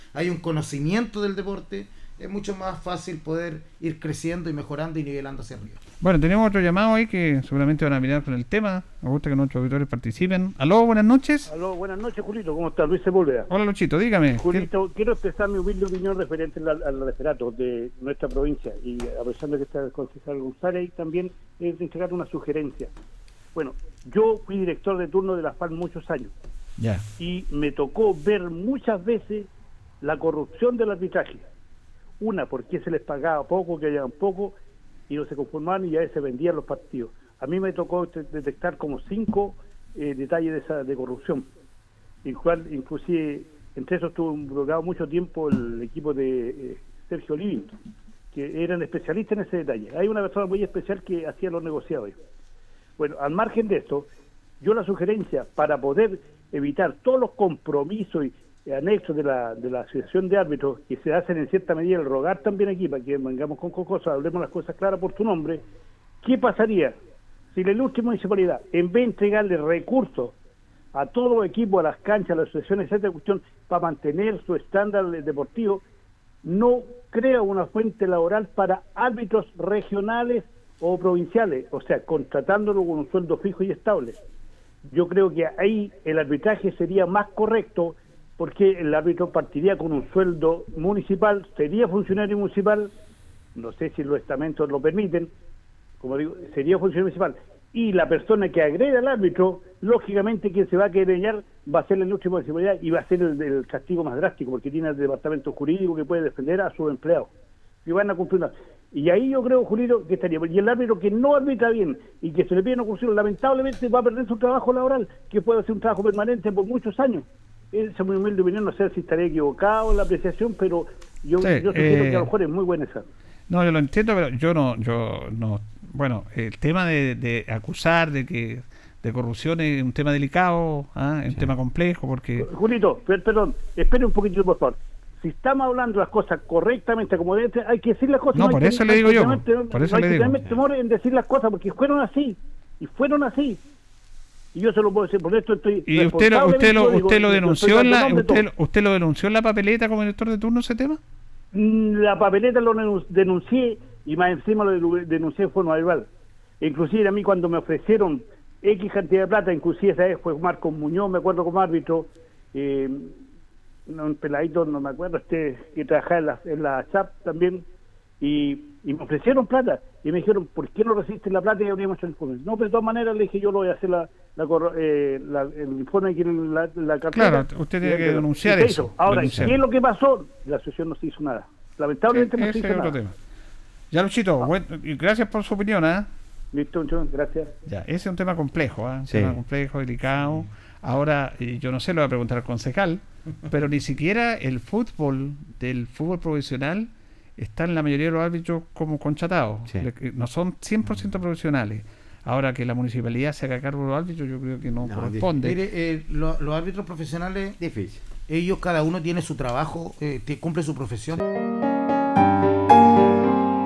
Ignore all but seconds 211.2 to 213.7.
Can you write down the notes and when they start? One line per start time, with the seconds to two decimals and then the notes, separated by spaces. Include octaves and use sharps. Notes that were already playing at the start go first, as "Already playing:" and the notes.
Already playing: G3 D#5
211.35 A#3
211.62 C#4
211.89 C#4
212.16 G2 G5
212.42 G3
212.69 A#3 G#5
212.96 G3
213.24 C4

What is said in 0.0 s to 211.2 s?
hay un conocimiento del deporte, es mucho más fácil poder ir creciendo y mejorando y nivelando hacia arriba. Bueno, tenemos otro llamado ahí que seguramente van a mirar con el tema. Me gusta que nuestros auditores participen. Aló, buenas noches. Aló, buenas noches, Julito. ¿Cómo estás? Luis Sepúlveda. Hola, Luchito, dígame. Julito, quiero expresar mi humilde opinión referente al, al referato de nuestra provincia y aprovechando que está el concejal González ahí también es entregar una sugerencia. Bueno, yo fui director de turno de la FAL muchos años Y me tocó ver muchas veces la corrupción del arbitraje. Una, porque se les pagaba poco, que hayan poco y no se conformaban y a veces vendían los partidos. A mí me tocó te- detectar como cinco eh, detalles de, esa, de corrupción, en cual inclusive entre esos estuvo involucrado mucho tiempo el equipo de eh, Sergio Livington, que eran especialistas en ese detalle. Hay una persona muy especial que hacía los negociados. Bueno, al margen de esto, yo la sugerencia para poder evitar todos los compromisos y eh, anexos de la, de la asociación de árbitros que se hacen en cierta medida, el rogar también aquí, para que vengamos con cosas, hablemos las cosas claras por tu nombre, ¿qué pasaría si la ilustre municipalidad, en vez de entregarle recursos a todo el equipo, a las canchas, a las asociaciones, etcétera, cuestión, para mantener su estándar deportivo, no crea una fuente laboral para árbitros regionales o provinciales, o sea, contratándolo con un sueldo fijo y estable. Yo creo que ahí el arbitraje sería más correcto porque el árbitro partiría con un sueldo municipal, sería funcionario municipal, no sé si los estamentos lo permiten, como digo, sería funcionario municipal. Y la persona que agrede al árbitro, lógicamente quien se va a querellar va a ser la industria municipalidad y va a ser el, el castigo más drástico porque tiene el departamento jurídico que puede defender a sus empleados. Y van a cumplir una- Y ahí yo creo, Julio, que estaría. Y el árbitro que no arbitra bien y que se le pide una ocursión, lamentablemente va a perder su trabajo laboral, que puede ser un trabajo permanente por muchos años. Esa es muy humilde opinión, no sé si estaré equivocado en la apreciación, pero yo, Sí, yo eh, que a lo mejor es muy buena esa. No, yo lo entiendo, pero yo no, yo no. Bueno, el tema de, de acusar de que de corrupción es un tema delicado, ¿ah? es un tema complejo, porque Julito, per- perdón, espere un poquito, por favor. Si estamos hablando las cosas correctamente como deben ser, hay que decir las cosas. No, hay por que- eso hay le digo que yo, por eso no hay le que digo. tener temor en decir las cosas, porque fueron así, y fueron así. Y yo se lo puedo decir, por esto estoy... y usted lo, usted lo, usted lo denunció en la, usted, usted lo denunció en la papeleta como director de turno ese tema. Mm, La papeleta lo denun- denuncié y más encima lo denu- denuncié en forma verbal. Inclusive a mí cuando me ofrecieron X cantidad de plata, inclusive esa vez fue Marcos Muñoz, me acuerdo como árbitro, eh, un peladito, no me acuerdo, este que trabajaba en la, en la CHAP también, y, y me ofrecieron plata, y me dijeron, ¿por qué no resistes la plata y hecho el informe? No, pero de todas maneras le dije, yo lo voy a hacer la, la, corro- eh, la- el informe que en la, la cartera. Claro, usted tiene que denunciar eso, hizo. Ahora, denunciar. ¿qué es lo que pasó? La asociación no se hizo nada. Lamentablemente no se ese hizo es otro nada. tema. Ya, Luchito, bueno, y gracias por su opinión, ¿ah? Listo, muchachos, gracias. Ya, ese es un tema complejo, ¿ah? un Sí. tema complejo, delicado. Ahora, eh, yo no sé, lo voy a preguntar al concejal, pero ni siquiera el fútbol del fútbol profesional están la mayoría de los árbitros como conchatados. Sí. Que No son 100% profesionales. Ahora que la municipalidad se haga cargo de los árbitros, yo creo que no, No, corresponde. Mire, eh, lo- los árbitros profesionales, Difícil. ellos cada uno tiene su trabajo, eh, cumple su profesión.